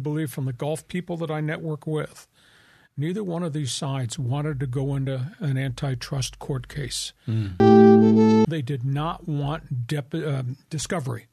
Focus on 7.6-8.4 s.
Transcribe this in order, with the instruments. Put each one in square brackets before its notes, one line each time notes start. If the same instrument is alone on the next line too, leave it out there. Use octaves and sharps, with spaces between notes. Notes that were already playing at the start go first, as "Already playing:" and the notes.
Already playing: [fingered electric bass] A2 [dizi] G4
[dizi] A4
A4